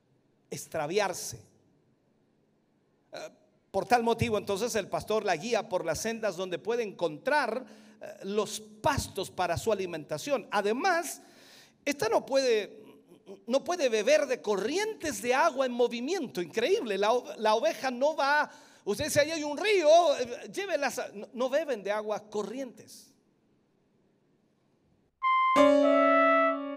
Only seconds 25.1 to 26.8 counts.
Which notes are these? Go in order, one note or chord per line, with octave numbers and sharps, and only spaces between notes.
C6
C#4 D5
E5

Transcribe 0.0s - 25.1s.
extraviarse. Eh, por tal motivo, entonces el pastor la guía por las sendas donde puede encontrar eh, los pastos para su alimentación. Además, esta no puede, no puede beber de corrientes de agua en movimiento. Increíble, la, la oveja no va. Usted si ahí hay un río, eh, llévelas. No, no beben de agua corrientes.